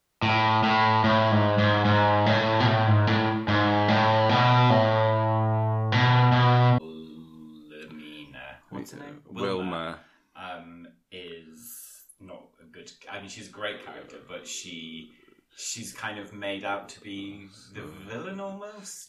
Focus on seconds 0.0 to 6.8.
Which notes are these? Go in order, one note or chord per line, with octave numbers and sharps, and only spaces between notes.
A2
A2
A2
G#2
G#2
G#2
A2
B2
A2
G#2
A2
G#2
A2
B2
A2
B2
B2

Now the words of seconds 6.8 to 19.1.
Wilhelmina, what's her name? Wilma. um, is not a good. I mean, she's a great character, but she she's kind of made out to be the villain almost.